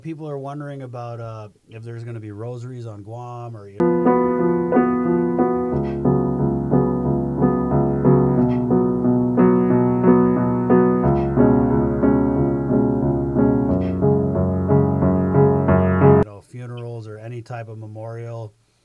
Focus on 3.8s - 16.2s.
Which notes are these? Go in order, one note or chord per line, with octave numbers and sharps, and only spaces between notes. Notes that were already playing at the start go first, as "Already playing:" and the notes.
Already playing: F3 B3 B4
B3 F#4 B4
F3
B3 F#4 B4
F3
B3 F#4 B4
C#2
C#3 F#3 B3
C#2
C#3 F#3 B3
C#2
C#3 F#3 B3
C#2
C#3 F#3 B3
B2
F#3 B3
B2
F#3 B3
B2
F#3 B3
B2
F#3 B3
C#2
B2 G#3 C#4
C#2
B2 G#3 C#4
C#2
B2 G#3 C#4
C#2
B2 G#3 C#4
F#2
C#3 G#3
F#2
C#3 G#3
F#2
C#3 G#3
F#2
C#3 G#3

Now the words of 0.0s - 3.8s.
people are wondering about uh, if there's going to be rosaries on Guam, or you